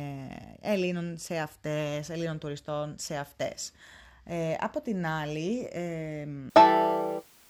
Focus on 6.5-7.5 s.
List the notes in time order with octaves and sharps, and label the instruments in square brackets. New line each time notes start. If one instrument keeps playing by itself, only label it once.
[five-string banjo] E3 G3 A4 E5 A5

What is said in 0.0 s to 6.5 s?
Ελλήνων σε αυτές, Ελλήνων τουριστών σε αυτές. Ε, από την άλλη, ε,